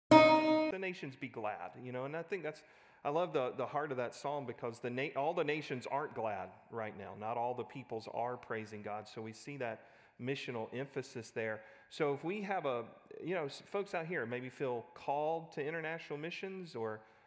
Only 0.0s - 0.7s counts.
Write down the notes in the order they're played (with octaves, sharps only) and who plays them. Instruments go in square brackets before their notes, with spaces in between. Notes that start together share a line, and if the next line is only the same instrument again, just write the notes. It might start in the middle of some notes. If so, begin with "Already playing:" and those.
[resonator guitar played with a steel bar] D#4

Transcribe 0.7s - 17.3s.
The nations be glad, you know, and I think that's I love the, the heart of that psalm because the na- all the nations aren't glad right now. Not all the peoples are praising God. So we see that missional emphasis there. So if we have a, you know, folks out here maybe feel called to international missions or,